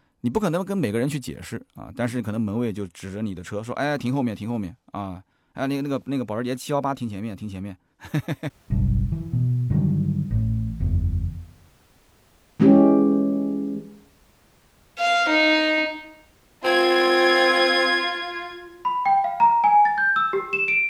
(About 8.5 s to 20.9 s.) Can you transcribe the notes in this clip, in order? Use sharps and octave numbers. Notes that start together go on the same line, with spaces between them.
F#1 B1 G2
E3
B2
G2 D3 D#3 F#3
A1
F#1 E2
E3 G#3 C#4 G4
F5
D#4
C4 F4 G#6
B5
G5
F5
A#5
G#5
A6
G6
E6
G4
E7
D7